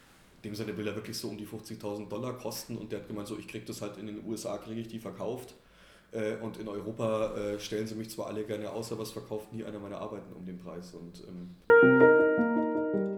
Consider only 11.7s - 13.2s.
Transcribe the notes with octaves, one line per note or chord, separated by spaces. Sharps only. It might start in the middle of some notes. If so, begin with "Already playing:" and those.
Already playing: A#4
C3
D#4 A#4
D#4
A#3
D#4
D#4
G3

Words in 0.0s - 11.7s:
dem seine Bilder wirklich so um die 50.000 Dollar kosten und der hat gemeint, so ich kriege das halt in den USA, kriege ich die verkauft äh, und in Europa äh, stellen sie mich zwar alle gerne aus, aber es verkauft nie einer meiner Arbeiten um den Preis und ähm,